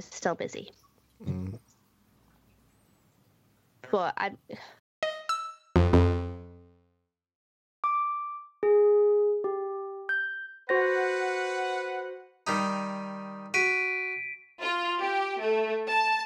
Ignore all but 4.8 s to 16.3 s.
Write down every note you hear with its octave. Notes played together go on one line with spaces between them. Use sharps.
D#5
E6
F2
F2
D6
G#4
G4
G6
F#4 B4 C5 F#5 A#6
D#3 G3 D#4
F#4 B6 D7 D#7
F4
G4
A3
A5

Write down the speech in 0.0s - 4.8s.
still busy. Mm. But I,